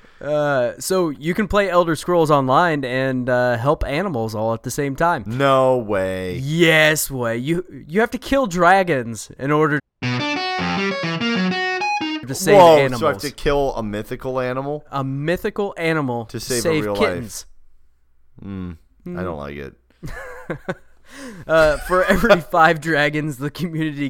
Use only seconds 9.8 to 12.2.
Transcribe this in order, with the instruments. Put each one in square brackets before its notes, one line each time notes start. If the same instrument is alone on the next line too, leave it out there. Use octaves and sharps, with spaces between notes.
[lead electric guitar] B2
D4
F#4
F2
G3
C#5
E3
A#3
F#3
F#4
G#5
D#4